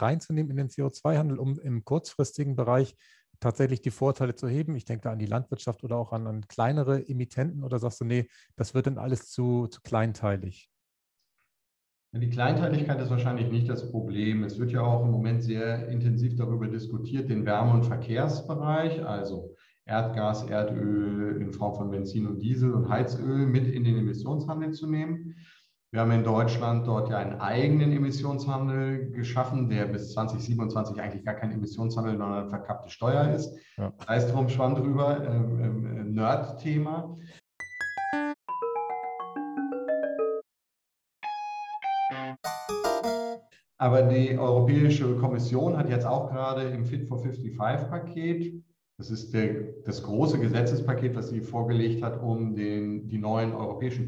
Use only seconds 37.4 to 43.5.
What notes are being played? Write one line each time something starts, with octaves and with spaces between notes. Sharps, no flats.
B6
G#6
G5
D4
B5
A#4
G#5
F#5
F#5
C#6
D4
C#4
B4
D#5
D5
A4
G#5
G5
C3
D#5 F#5 A5 C6 D6
G#4 D6 D#6
D4 E4 F4 G4 A#4 D#5
A#3 E5 F5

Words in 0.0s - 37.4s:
reinzunehmen in den CO2-Handel, um im kurzfristigen Bereich tatsächlich die Vorteile zu heben? Ich denke da an die Landwirtschaft oder auch an, an kleinere Emittenten oder sagst du, nee, das wird dann alles zu, zu kleinteilig? Die Kleinteiligkeit ist wahrscheinlich nicht das Problem. Es wird ja auch im Moment sehr intensiv darüber diskutiert, den Wärme- und Verkehrsbereich, also Erdgas, Erdöl in Form von Benzin und Diesel und Heizöl mit in den Emissionshandel zu nehmen. Wir haben in Deutschland dort ja einen eigenen Emissionshandel geschaffen, der bis 2027 eigentlich gar kein Emissionshandel, sondern eine verkappte Steuer ist. Ja. Heißt drum, schwamm drüber, äh, äh, Nerd-Thema.